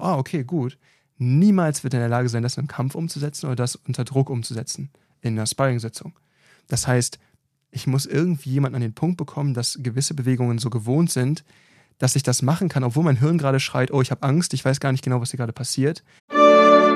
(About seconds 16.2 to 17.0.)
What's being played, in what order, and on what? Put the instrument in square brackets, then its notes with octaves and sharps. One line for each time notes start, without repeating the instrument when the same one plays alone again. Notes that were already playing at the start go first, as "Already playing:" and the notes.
[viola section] F#3 A3 D4 D5